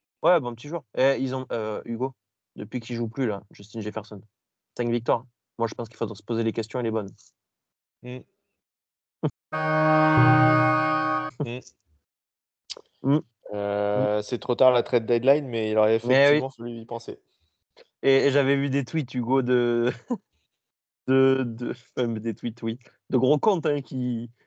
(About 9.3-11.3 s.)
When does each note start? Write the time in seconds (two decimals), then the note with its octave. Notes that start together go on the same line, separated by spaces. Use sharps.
9.53 D#3 D#4 C#5 F#5 G5
10.17 B2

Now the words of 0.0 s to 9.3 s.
Ouais, bon petit joueur. Et ils ont euh, Hugo, depuis qu'il joue plus là, Justin Jefferson. 5 victoires. Moi, je pense qu'il faut se poser les questions et les bonnes.